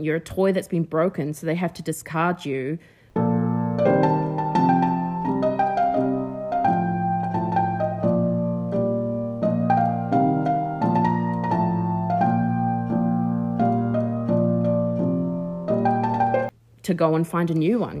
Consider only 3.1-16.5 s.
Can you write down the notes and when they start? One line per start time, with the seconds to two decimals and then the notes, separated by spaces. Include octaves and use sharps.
3.16 A#2 F3 A4
3.78 D5
3.85 C3 D#3 G3 C5
4.03 A5
4.38 A5
4.55 C3 F3 A5
4.69 G5
4.82 A5
5.24 C3 G3 A#5
5.42 D#5
5.59 G5
5.77 F5
5.94 C3 G3 D#5
6.52 F5
6.64 A2 F3 G5
7.23 G5
7.34 A2 F3 A5
7.52 A5
7.56 G5
7.80 D#5
8.03 A#2 F3 D5
8.72 A#2 G3 D5
9.42 A#2 F3 D#5
9.70 G5
9.77 F5
10.11 C3 D#3 G3 F5
10.46 F5
10.81 A#2 F3 A5
10.95 A5
11.05 A#5
11.44 A#5
11.50 A2 F3 A5
12.10 F5
12.20 A#2 F3 G5
12.90 A#2 F3
13.59 A#2 G3 F5
13.94 D#5
14.29 A#2 F3 D5
14.64 D5
14.99 C3 F3
15.68 A#2 G3 D#5
15.85 G5
16.03 A5
16.14 A5
16.20 G5
16.34 C5